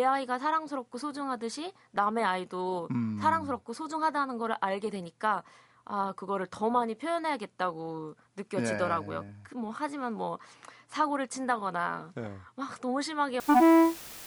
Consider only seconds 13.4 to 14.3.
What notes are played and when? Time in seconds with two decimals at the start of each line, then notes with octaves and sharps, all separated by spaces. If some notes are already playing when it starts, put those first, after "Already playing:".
13.48 D4
13.54 B3
13.60 E4